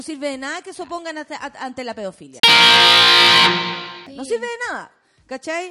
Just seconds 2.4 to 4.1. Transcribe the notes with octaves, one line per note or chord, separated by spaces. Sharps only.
F3 A#4